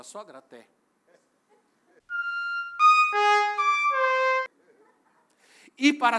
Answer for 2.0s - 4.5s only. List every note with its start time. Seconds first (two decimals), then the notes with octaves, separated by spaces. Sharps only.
2.12 F6
2.80 D#6
3.13 G#4
3.58 D6
3.93 C5